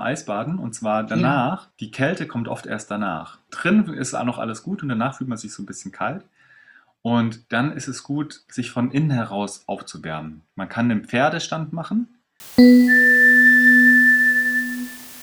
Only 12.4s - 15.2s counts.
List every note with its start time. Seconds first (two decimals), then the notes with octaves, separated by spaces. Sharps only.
12.58 B3
12.89 A6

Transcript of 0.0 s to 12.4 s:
Eisbaden und zwar danach. Ja. Die Kälte kommt oft erst danach. Drin ist auch noch alles gut und danach fühlt man sich so ein bisschen kalt. Und dann ist es gut, sich von innen heraus aufzuwärmen. Man kann einen Pferdestand machen.